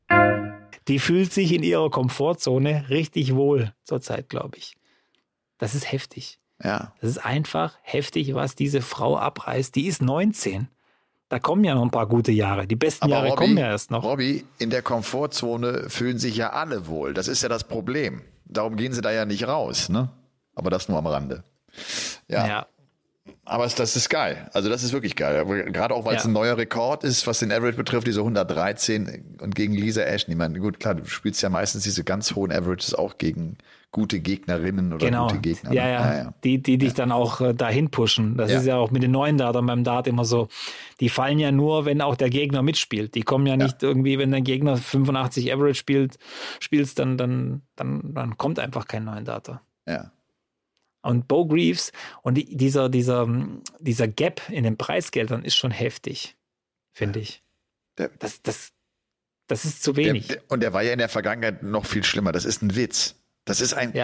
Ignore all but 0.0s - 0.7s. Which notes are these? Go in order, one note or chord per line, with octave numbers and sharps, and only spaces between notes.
G#2 F4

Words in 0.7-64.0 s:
die fühlt sich in ihrer Komfortzone richtig wohl zurzeit, glaube ich. Das ist heftig. Ja. Das ist einfach heftig, was diese Frau abreißt. Die ist 19. Da kommen ja noch ein paar gute Jahre. Die besten Aber Jahre Robby, kommen ja erst noch. Robby, in der Komfortzone fühlen sich ja alle wohl. Das ist ja das Problem. Darum gehen sie da ja nicht raus, ne? Aber das nur am Rande. Ja. ja. Aber das ist geil. Also das ist wirklich geil. Gerade auch, weil ja. es ein neuer Rekord ist, was den Average betrifft, diese 113 und gegen Lisa Ashton. Ich meine, gut, klar, du spielst ja meistens diese ganz hohen Averages auch gegen gute Gegnerinnen oder genau. gute Gegner. Ja, ja, ja, ja. Die, die dich ja. dann auch äh, dahin pushen. Das ist ja auch mit den neuen Datern beim Dart immer so. Die fallen ja nur, wenn auch der Gegner mitspielt. Die kommen ja nicht irgendwie, wenn dein Gegner 85 Average spielt, spielst, dann, dann, dann, dann kommt einfach kein neuen Data. Ja. Und Bo Greaves und die, dieser, dieser, dieser Gap in den Preisgeldern ist schon heftig, finde ich. Das, das, das ist zu wenig. Der, der, und der war ja in der Vergangenheit noch viel schlimmer. Das ist ein Witz. Das ist ein ja.